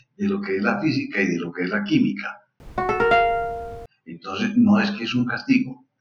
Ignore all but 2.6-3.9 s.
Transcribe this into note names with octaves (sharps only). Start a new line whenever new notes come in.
F#4
A4
A#4
F5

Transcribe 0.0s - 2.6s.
de lo que es la física y de lo que es la química.